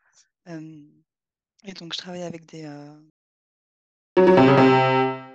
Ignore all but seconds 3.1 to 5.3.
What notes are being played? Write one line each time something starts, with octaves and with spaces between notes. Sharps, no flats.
F#3
F#3
C3
C#3
C3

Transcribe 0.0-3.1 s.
et donc, je travaille avec des,